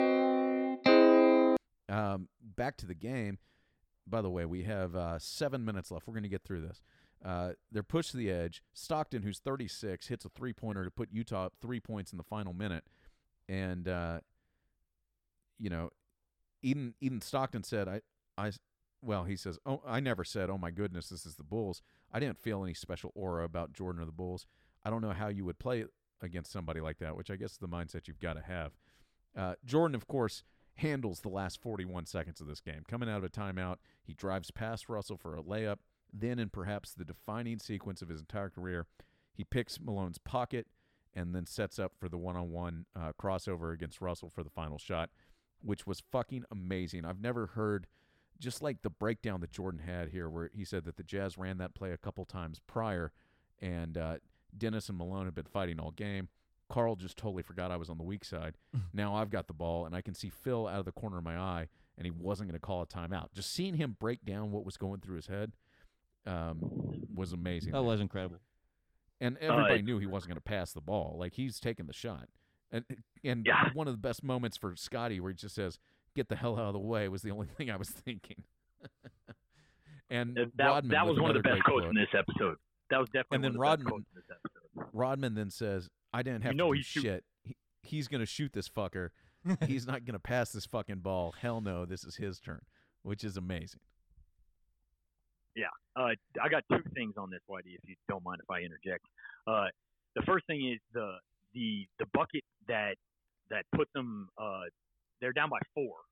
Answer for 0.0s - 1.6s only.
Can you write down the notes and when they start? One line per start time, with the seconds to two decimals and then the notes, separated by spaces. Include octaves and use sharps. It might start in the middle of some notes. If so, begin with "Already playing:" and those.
Already playing: C4 F#4 B4 D#5 G5
0.86 C4 E4 G#4 C5 D#5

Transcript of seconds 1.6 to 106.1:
Um, back to the game. By the way, we have uh, seven minutes left. We're gonna get through this. Uh, they're pushed to the edge. Stockton, who's 36, hits a three pointer to put Utah up three points in the final minute, and uh, you know, Eden even Stockton said, "I, I, well, he says, oh, I never said, oh my goodness, this is the Bulls. I didn't feel any special aura about Jordan or the Bulls. I don't know how you would play against somebody like that, which I guess is the mindset you've got to have. Uh, Jordan, of course, handles the last 41 seconds of this game. Coming out of a timeout, he drives past Russell for a layup. Then, in perhaps the defining sequence of his entire career, he picks Malone's pocket and then sets up for the one-on-one uh, crossover against Russell for the final shot, which was fucking amazing. I've never heard just like the breakdown that Jordan had here, where he said that the Jazz ran that play a couple times prior, and uh, Dennis and Malone had been fighting all game. Karl just totally forgot I was on the weak side. now I've got the ball, and I can see Phil out of the corner of my eye, and he wasn't going to call a timeout. Just seeing him break down what was going through his head um, was amazing. That was incredible. And everybody uh, knew he wasn't going to pass the ball. Like he's taking the shot. And and yeah. one of the best moments for Scottie where he just says, "Get the hell out of the way," was the only thing I was thinking. and that, Rodman that was one of the best quotes quote. in this episode. That was definitely and then the Rodman Rodman then says, "I didn't have you know to do shit. He, he's going to shoot this fucker. he's not going to pass this fucking ball. Hell no, this is his turn." Which is amazing. Yeah, uh, I got two things on this, Whitey. If you don't mind if I interject, uh, the first thing is the the the bucket that that puts them. Uh, they're down by four.